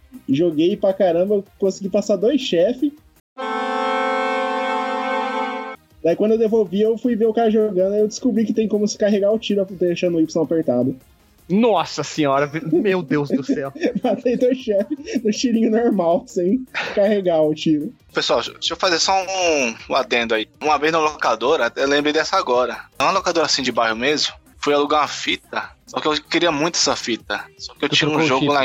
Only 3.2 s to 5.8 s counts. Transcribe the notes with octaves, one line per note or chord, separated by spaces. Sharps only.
A3 B3 C4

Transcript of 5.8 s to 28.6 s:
Daí quando eu devolvi, eu fui ver o cara jogando, aí eu descobri que tem como se carregar o tiro deixando o Y apertado. Nossa senhora, meu Deus do céu. Matei dois chefes no tirinho normal, sem carregar o tiro. Pessoal, deixa eu fazer só um, um adendo aí. Uma vez na locadora, eu lembrei dessa agora. Uma locadora assim de bairro mesmo, fui alugar uma fita. Só que eu queria muito essa fita. Só que eu Tu tinha um jogo lá.